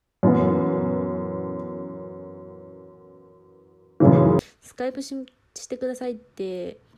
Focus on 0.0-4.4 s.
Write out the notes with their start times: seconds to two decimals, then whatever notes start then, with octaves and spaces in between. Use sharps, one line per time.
0.23 F#2 E3 B3
4.00 F#2 C#3 E3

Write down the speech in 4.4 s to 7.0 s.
スカイプししてくださいって